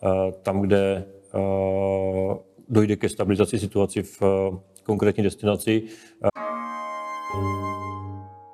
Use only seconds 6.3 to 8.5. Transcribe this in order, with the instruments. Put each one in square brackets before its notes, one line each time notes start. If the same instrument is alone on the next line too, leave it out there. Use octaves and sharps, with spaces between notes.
[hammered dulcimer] A#3 C#4 D#4 [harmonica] C6
[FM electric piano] G2 G#3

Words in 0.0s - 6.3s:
tam, kde dojde ke stabilizaci situaci v konkrétní destinaci